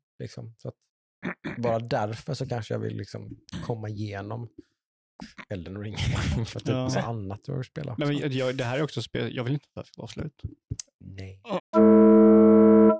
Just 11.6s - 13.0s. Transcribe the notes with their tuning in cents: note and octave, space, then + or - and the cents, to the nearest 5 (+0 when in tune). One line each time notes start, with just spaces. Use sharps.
G#3 +40 E4 +0 A4 +20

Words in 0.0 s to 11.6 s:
liksom, så att, bara därför så kanske jag vill liksom komma igenom Elden Ring. för att det är Ja. massa annat jag vill spela. nej, men jag, det här är också spel, jag vill inte att det här ska vara slut. Nej.